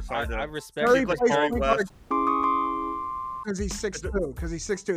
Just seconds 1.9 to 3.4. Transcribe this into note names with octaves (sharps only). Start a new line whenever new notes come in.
C#4 E4 G#4 C6 D6
C#6 D#6
C6 D6